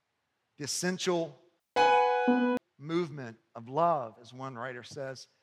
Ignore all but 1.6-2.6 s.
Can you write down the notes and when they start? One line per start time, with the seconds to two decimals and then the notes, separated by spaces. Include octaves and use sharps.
1.76 B4 F#5 G#5
2.27 B3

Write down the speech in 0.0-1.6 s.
The essential